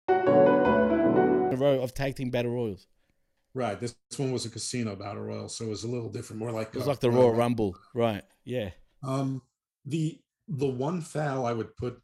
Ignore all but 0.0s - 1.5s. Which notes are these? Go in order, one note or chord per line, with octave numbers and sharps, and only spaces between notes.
F#4
D3 F#3 B3 C#5
B4
D2 B4
E4
D3 F#3 B3
F#4